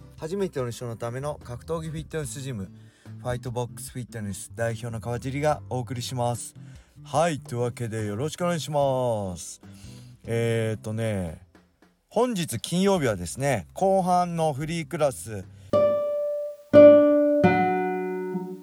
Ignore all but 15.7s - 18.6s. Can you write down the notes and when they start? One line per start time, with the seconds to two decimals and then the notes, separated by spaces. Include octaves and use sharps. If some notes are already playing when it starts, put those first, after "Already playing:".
15.73 D5
16.73 D4 D5
17.44 F#3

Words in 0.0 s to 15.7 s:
初めての人のための格闘技フィットネスジムファイトボックスフィットネス代表の川尻がお送りします。はいというわけでよろしくお願いします。えー、っとね本日金曜日はですね後半のフリークラス、